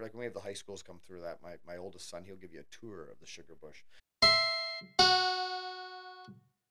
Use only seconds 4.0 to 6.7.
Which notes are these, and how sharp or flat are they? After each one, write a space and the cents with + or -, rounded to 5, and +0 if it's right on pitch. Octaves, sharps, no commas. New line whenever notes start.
E5 +0 C6 +0
F#4 -5 F#5 -25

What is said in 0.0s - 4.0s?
Like when we have the high schools come through that. My my oldest son, he'll give you a tour of the sugar bush.